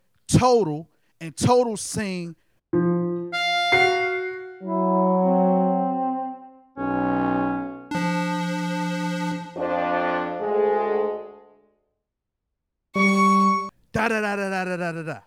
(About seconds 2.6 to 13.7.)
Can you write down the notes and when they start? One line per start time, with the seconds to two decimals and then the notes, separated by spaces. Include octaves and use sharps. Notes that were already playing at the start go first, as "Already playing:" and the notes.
2.73 F3
3.33 F5
3.72 F#4 C7
4.63 F#3 E4
5.20 C4
6.77 B1 C#4
7.91 F3 D4
9.56 F2 F3 D4
10.41 D2 G#3 A4
12.96 G3 C#6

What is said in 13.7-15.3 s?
da da da da da da da da da.